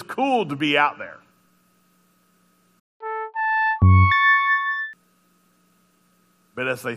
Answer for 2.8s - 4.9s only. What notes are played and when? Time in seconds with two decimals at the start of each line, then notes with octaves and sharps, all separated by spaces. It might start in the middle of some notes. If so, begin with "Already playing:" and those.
3.02 A4
3.36 A5
3.82 F#2 C#6
4.11 A6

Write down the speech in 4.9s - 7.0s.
But as they